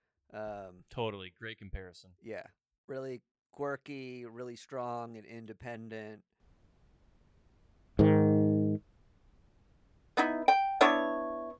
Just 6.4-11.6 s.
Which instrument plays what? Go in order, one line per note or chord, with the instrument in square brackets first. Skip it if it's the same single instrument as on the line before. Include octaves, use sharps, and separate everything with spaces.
[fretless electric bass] G#2 D#3
[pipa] B3 D#4 E4
G5
B3 D4 E4 C#5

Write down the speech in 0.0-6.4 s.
Um, Totally. Great comparison. yeah, really quirky, really strong and independent,